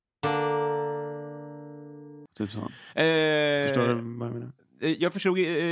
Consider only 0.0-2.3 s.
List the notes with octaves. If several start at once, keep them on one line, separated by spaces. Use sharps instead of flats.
D3 A#3 D4